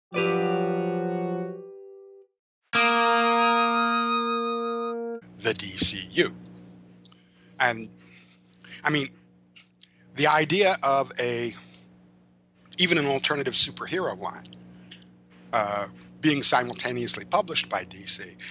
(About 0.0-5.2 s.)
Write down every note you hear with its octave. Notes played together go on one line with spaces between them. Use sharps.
F3 F#3 F#4 G4 B4 D5
A#3 D#6